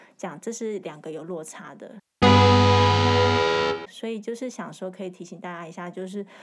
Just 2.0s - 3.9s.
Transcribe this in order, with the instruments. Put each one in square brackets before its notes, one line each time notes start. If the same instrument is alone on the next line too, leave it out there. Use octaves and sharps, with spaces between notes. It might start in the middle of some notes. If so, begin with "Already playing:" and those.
[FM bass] G2 [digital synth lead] B3 [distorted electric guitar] G#4 B4